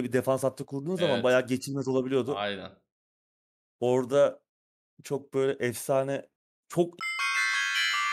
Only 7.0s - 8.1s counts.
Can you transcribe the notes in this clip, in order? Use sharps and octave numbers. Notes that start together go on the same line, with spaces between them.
E6 C7
C#6 F6 G6 C7 C#7 D#7
F#6 G6 A6 B6 C7 E7
C#6 G#6 G7
G#6 A6 B6 D7 F#7 G7
D6